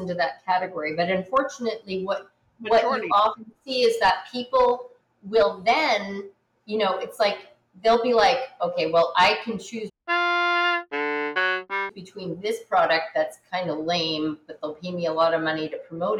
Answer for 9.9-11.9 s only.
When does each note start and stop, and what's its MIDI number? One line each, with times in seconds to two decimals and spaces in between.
10.09 10.77 65
10.92 11.29 50
11.36 11.57 54
11.71 11.86 55